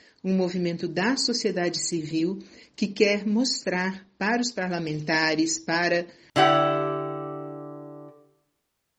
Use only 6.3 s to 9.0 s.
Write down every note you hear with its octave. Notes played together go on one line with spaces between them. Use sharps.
D3 E4 G4 F#5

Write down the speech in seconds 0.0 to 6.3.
um movimento da sociedade civil que quer mostrar para os parlamentares, para